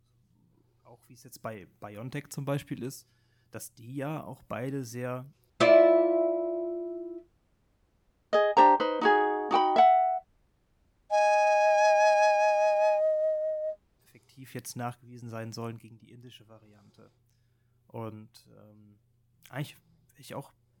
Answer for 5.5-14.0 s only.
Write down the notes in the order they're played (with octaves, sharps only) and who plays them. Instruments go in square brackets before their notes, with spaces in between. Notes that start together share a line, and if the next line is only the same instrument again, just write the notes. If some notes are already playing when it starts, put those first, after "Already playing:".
[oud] E4 F4 D5
[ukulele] G#4 D#5
D4 G4 C5 A#5
D#4 B4 C5
D#4 F#4 G#4
D#4 F#4 G5 B5
E5 F#5
[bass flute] D#5 [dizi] G#5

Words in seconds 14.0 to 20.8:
effektiv jetzt nachgewiesen sein sollen gegen die indische Variante. Und ähm, eigentlich wäre ich auch,